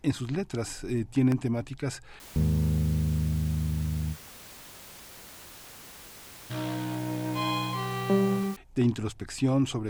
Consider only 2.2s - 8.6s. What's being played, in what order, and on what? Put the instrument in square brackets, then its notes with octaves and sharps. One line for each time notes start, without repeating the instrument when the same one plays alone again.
[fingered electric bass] D#2 G#2
[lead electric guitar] B1 [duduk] D#4
[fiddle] G#5 C6
G4
[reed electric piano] G3